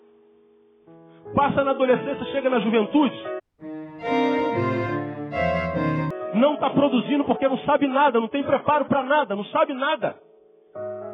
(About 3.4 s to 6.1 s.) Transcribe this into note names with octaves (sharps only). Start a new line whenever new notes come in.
D#3
C4 D4 D#4 A#4 C5 F5
A2 C3 F4 C5
D3
E2 F3 C5 C#5 E5 F5
B2 D#3 C#4 C5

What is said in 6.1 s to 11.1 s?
não está produzindo porque não sabe nada, não tem preparo para nada, não sabe nada.